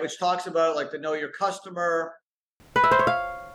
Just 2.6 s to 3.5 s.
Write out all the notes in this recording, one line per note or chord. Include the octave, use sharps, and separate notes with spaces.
B4
E5
C5
C#5
F5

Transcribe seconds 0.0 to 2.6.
which talks about like the know your customer,